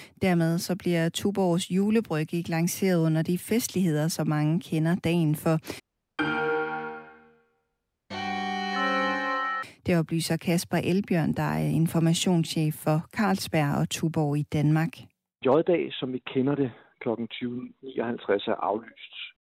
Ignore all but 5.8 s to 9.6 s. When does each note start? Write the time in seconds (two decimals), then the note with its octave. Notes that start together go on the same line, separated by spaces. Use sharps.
6.19 D#2 D#3 F6 G6 D7
8.10 G2 F#4 G5
8.73 C#4 C5 E6 A6 A#6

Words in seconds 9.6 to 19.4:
Det oplyser Kasper Elbjørn, der er informationschef for Carlsberg og Tuborg i Danmark. J-dag, som vi kender det, kl. 20.59 er aflyst.